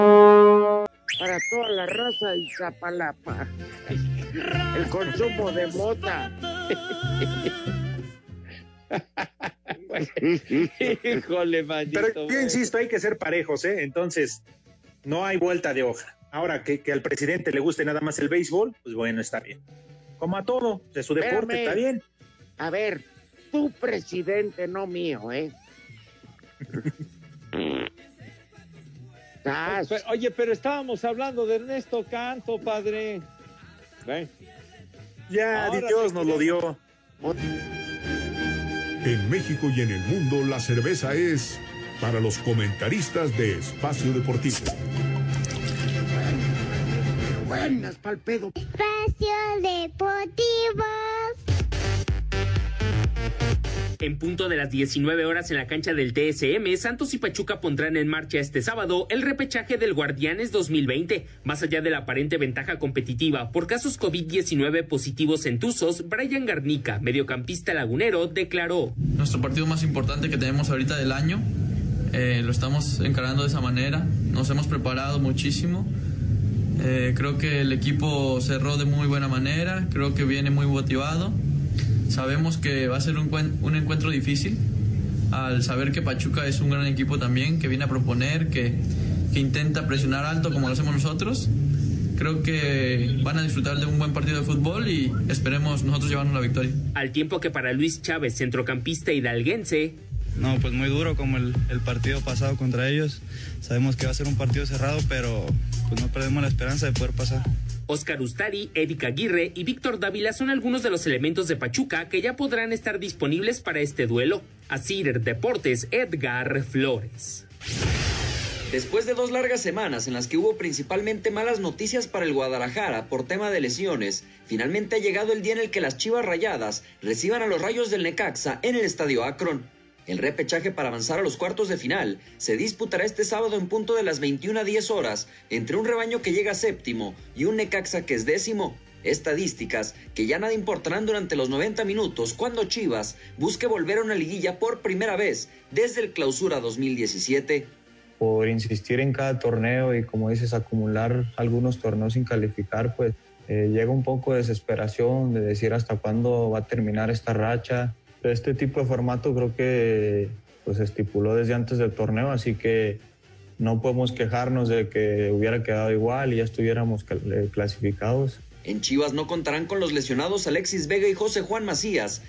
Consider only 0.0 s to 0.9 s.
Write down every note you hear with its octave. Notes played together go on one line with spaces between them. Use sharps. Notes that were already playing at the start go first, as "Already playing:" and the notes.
Already playing: G#3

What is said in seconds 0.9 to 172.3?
para toda la raza de Zapalapa el consumo de mota. Híjole, maldito. Pero yo insisto, hay que ser parejos, ¿eh? Entonces, No hay vuelta de hoja. Ahora que, que al presidente le guste nada más el béisbol, pues bueno, está bien. Como a todo, de su deporte, Espérame. está bien. A ver, tu presidente, no mío, ¿eh? Sas. Pero- oye, pero estábamos hablando de Ernesto Canto, padre. Ven. Ya, Ahora Dios nos lo dio. En México y en el mundo la cerveza es para los comentaristas de Espacio Deportivo. Buenas pa'l pedo. Espacio Deportivo. En punto de las 19 horas en la cancha del TSM, Santos y Pachuca pondrán en marcha este sábado el repechaje del Guardianes 2020. Más allá de la aparente ventaja competitiva por casos COVID-19 positivos en Tuzos, Brian Garnica, mediocampista lagunero, declaró. Nuestro partido más importante que tenemos ahorita del año. Eh, lo estamos encarando de esa manera. Nos hemos preparado muchísimo. Eh, creo que el equipo cerró de muy buena manera. Creo que viene muy motivado. Sabemos que va a ser un, un encuentro difícil. Al saber que Pachuca es un gran equipo también, que viene a proponer, que, que intenta presionar alto como lo hacemos nosotros. Creo que van a disfrutar de un buen partido de fútbol y esperemos nosotros llevarnos la victoria. Al tiempo que para Luis Chávez, centrocampista hidalguense, No, pues muy duro como el, el partido pasado contra ellos. Sabemos que va a ser un partido cerrado, pero pues no perdemos la esperanza de poder pasar. Oscar Ustari, Erika Aguirre y Víctor Dávila son algunos de los elementos de Pachuca que ya podrán estar disponibles para este duelo. Así Deportes, Edgar Flores. Después de dos largas semanas en las que hubo principalmente malas noticias para el Guadalajara por tema de lesiones, finalmente ha llegado el día en el que las Chivas Rayadas reciban a los Rayos del Necaxa en el Estadio Akron. El repechaje para avanzar a los cuartos de final se disputará este sábado en punto de las 21 a 10 horas entre un rebaño que llega séptimo y un Necaxa que es décimo. Estadísticas que ya nada importarán durante los 90 minutos cuando Chivas busque volver a una liguilla por primera vez desde el clausura 2017. por insistir en cada torneo y como dices, acumular algunos torneos sin calificar, pues eh, llega un poco de desesperación de decir hasta cuándo va a terminar esta racha. Este tipo de formato creo que pues estipuló desde antes del torneo, así que no podemos quejarnos de que hubiera quedado igual y ya estuviéramos eh, clasificados. En Chivas no contarán con los lesionados Alexis Vega y José Juan Macías.